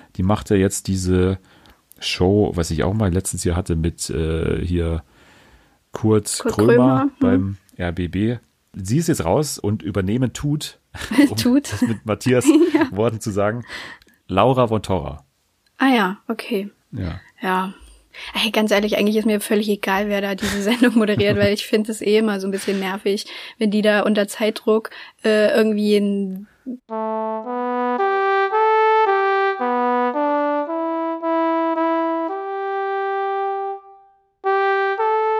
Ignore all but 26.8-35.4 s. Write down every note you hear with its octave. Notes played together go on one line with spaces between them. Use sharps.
A3
B3
G4
A4
G4
B3
D4
E4
E4
E4
G4
G4
A4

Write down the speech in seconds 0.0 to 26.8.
Die macht ja jetzt diese Show, was ich auch mal letztes Jahr hatte mit äh, hier Kurt, Kurt Krömer, Krömer, hm. beim RBB. Sie ist jetzt raus und übernehmen tut, um Tut. das mit Matthias Worten zu sagen, Laura von Torra. Ah ja, okay. Ja. Ja. Ey, ganz ehrlich, eigentlich ist mir völlig egal, wer da diese Sendung moderiert, weil ich finde es eh immer so ein bisschen nervig, wenn die da unter Zeitdruck äh, irgendwie ein